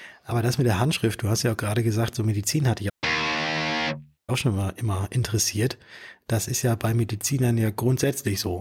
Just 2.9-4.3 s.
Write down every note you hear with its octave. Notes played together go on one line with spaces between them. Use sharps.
D#2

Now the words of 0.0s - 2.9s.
Aber das mit der Handschrift, du hast ja auch gerade gesagt, so Medizin hatte ich